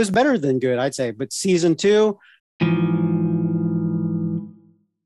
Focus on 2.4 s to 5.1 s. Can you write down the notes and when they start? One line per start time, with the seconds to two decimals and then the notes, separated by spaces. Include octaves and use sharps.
2.61 G#2 E3 F3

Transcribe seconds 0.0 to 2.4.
was better than good. I'd say, but season two,